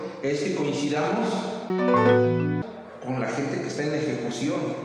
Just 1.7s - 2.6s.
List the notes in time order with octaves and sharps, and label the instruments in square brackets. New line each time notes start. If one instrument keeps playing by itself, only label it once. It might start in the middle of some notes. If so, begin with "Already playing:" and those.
Already playing: [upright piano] F#3 F#4
[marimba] B3 [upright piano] D5
[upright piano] B4
[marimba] A2 [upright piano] A4
[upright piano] B3 B4 [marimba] F#4
[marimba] E3
D4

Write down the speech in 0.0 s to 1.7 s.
es que coincidamos